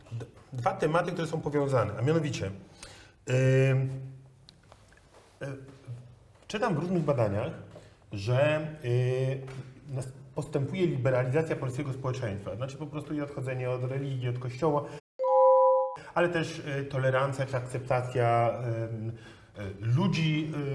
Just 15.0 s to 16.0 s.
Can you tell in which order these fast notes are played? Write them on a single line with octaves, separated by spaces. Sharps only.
C5 B5 G#5